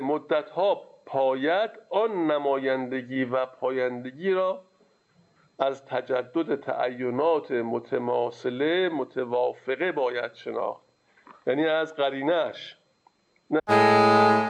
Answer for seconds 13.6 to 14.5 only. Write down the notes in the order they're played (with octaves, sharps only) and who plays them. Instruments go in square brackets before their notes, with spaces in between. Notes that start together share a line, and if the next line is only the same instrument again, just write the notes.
[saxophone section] A2 G#3